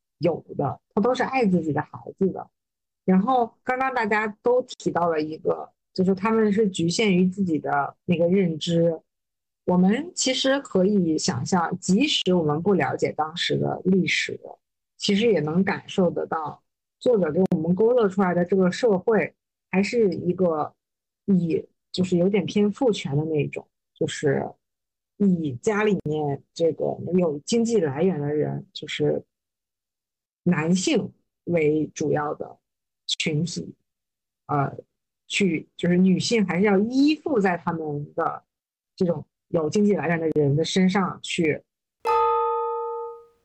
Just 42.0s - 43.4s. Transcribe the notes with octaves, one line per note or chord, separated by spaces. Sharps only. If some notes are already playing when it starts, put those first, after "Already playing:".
A#4 A5 D#6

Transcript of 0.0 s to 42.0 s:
有的，她都是爱自己的孩子的。然后刚刚大家都提到了一个，就是他们是局限于自己的那个认知。我们其实可以想象，即使我们不了解当时的历史，其实也能感受得到。作者给我们勾勒出来的这个社会，还是一个以就是有点偏父权的那种，就是以家里面这个有经济来源的人，就是男性为主要的群体，呃，去就是女性还是要依附在他们的这种有经济来源的人的身上去